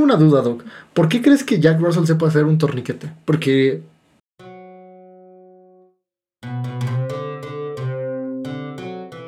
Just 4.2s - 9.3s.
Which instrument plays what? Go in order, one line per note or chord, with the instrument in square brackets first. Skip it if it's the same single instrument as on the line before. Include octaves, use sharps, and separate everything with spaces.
[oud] F#3
B2
B2
B2
C3
D3
D3
C3
D3
F#3
E3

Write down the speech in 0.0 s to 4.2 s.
una duda, Doc. ¿Por qué crees que Jack Russell sepa hacer un torniquete? Porque